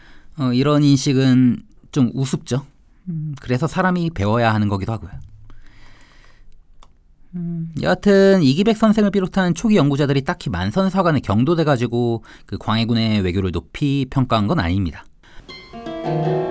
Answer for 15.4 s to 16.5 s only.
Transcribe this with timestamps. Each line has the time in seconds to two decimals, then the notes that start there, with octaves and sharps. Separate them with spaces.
15.49 C6 C#6
15.73 A#3
15.86 E4
16.04 D#3 F3 B3
16.23 B2 E3 F#3 C4